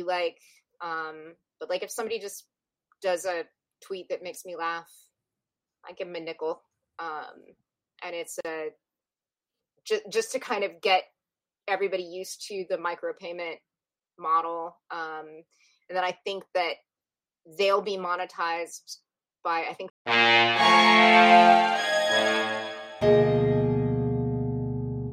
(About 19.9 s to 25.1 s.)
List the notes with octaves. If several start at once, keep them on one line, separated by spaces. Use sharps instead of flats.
A#2
F3 A3 G#5 A#5 C#6
F5 G5
D#5 G#6
A2
D2 B2 F3 A#3 G#4 D#5